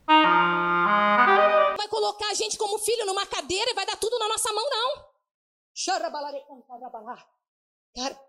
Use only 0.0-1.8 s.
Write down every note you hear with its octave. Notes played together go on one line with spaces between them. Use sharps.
D#4
F3
G#3
B3
G4
D#5
D#5
D5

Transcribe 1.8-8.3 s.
vai colocar a gente como filho numa cadeira e vai dar tudo na nossa mão, não. Cara,